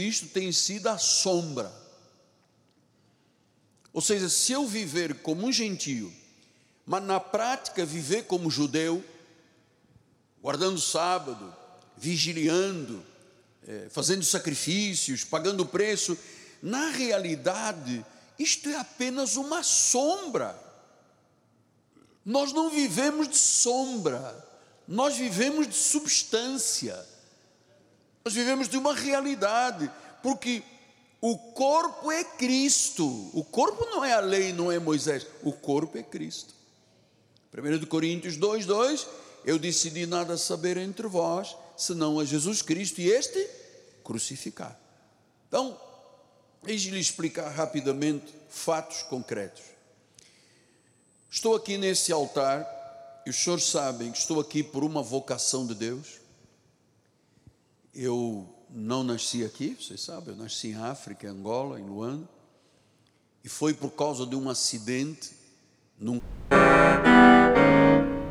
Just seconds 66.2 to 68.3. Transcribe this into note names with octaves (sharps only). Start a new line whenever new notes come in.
C#3 E3 G3
E3 G3 B3
G#2 D#3 A#3 C#4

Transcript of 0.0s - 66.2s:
isto tem sido a sombra. Ou seja, se eu viver como um gentio, mas na prática viver como judeu, guardando sábado, vigiliando, é, fazendo sacrifícios, pagando preço, na realidade, isto é apenas uma sombra. Nós não vivemos de sombra, nós vivemos de substância, nós vivemos de uma realidade, porque o corpo é Cristo, o corpo não é a lei, não é Moisés, o corpo é Cristo. 1 Coríntios 2, 2, eu decidi nada saber entre vós, senão a Jesus Cristo e este crucificar. Então, deixe-lhe explicar rapidamente fatos concretos. Estou aqui nesse altar, e os senhores sabem que estou aqui por uma vocação de Deus. Eu não nasci aqui, vocês sabem, eu nasci em África, em Angola, em Luanda, e foi por causa de um acidente num